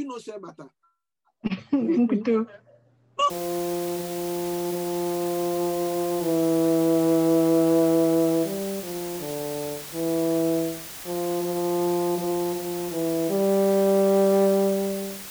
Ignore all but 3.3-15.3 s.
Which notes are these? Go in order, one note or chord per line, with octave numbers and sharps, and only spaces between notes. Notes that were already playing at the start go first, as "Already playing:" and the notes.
Already playing: F3
F3
F3
E3
G3
F3
D3
E3
F3
F3
F3
F3
E3
G3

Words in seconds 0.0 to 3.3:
you know shea butter? No,